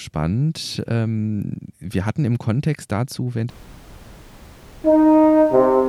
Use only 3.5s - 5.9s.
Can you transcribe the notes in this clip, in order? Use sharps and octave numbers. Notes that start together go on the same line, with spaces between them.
D#4
C3